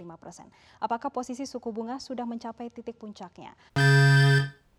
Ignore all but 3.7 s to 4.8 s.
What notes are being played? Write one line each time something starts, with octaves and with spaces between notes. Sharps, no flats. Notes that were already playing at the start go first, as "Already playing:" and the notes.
C#3 G6 A6